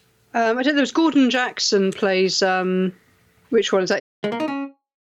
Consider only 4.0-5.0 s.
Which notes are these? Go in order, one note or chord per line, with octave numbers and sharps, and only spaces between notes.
G#3
A#3
D#4
C#4